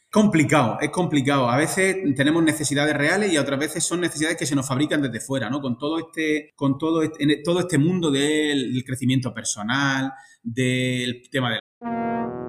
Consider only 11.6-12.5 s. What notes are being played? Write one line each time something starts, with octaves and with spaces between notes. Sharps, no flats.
F#1 E2 B2 A#3